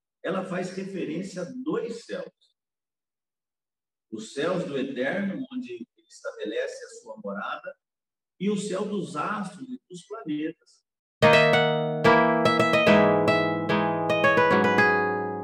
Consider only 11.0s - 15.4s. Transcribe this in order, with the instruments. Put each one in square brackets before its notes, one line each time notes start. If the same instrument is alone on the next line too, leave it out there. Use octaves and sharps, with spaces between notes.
[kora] D#3 A#3 D#4 D#5
E5
F#5
E3 A#3 E4
E5
E5
D#5
G#2 E3 G#3 D#4 E5
E5
E3 G#3 D#4
D#5
C#5
B4
G#2 F#3 C#4
B4
G#4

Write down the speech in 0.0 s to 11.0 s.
ela faz referência a dois céus os céus do eterno, onde ele estabelece a sua morada, e o céu dos astros e dos planetas,